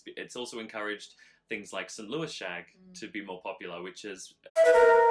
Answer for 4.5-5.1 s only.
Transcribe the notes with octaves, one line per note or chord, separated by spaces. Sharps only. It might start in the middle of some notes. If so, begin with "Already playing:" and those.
E5
B4
A#4